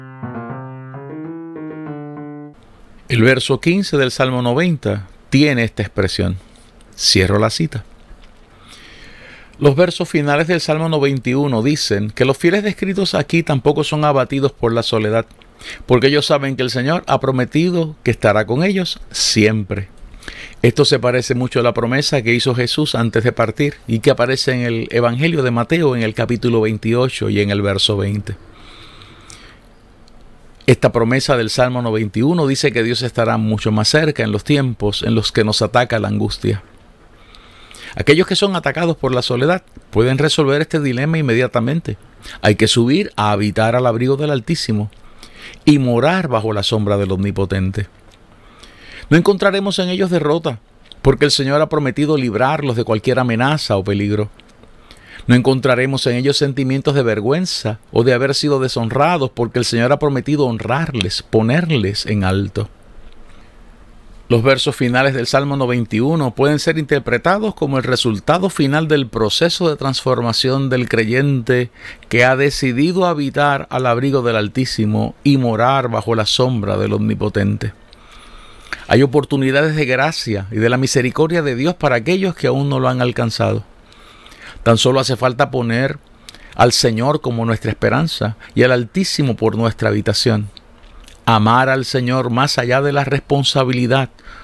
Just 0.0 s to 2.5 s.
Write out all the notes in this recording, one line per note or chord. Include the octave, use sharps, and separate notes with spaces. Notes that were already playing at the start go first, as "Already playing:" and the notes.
Already playing: C3
B2
A#2
C3
C#3
D#3
E3
D#3
D#3
D3
D3